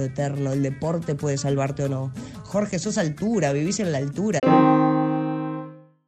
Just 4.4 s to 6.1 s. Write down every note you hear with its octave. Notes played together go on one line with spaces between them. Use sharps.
D#3 C4